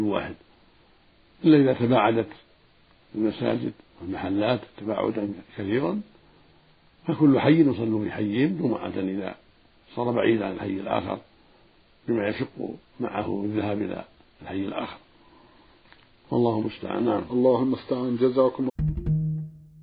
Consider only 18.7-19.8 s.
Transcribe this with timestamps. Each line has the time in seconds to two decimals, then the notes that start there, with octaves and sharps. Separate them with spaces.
18.79 D#3
18.88 D#4
18.97 F4
19.06 D#3